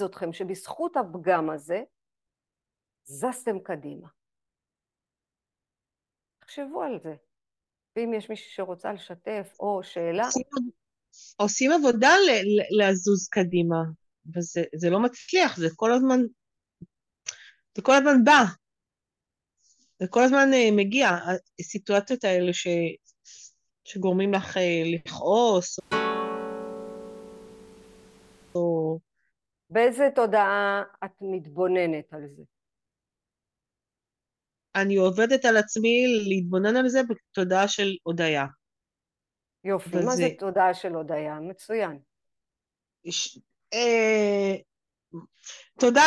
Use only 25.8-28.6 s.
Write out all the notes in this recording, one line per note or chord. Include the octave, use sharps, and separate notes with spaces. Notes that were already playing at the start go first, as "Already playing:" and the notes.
F#3 G3 A3 C#4 F#4 B4